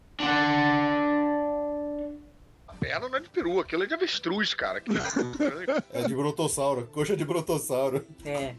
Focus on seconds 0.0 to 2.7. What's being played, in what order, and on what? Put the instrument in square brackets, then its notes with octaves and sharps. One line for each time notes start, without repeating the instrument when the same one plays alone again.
[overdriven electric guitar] D4 F#5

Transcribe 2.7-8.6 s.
perna não é de peru, aquilo é de avestruz, cara. É. É de brontossauro, coxa de brontossauro. É.